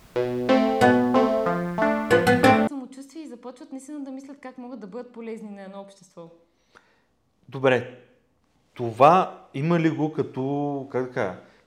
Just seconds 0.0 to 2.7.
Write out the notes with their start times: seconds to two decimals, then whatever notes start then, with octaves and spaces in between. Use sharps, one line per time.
0.16 B2
0.49 A3 C4
0.81 B2 B3
1.14 A3 C4
1.46 F3
1.78 A3 D4
2.11 F3 B3
2.27 B3
2.43 A3 C4 D4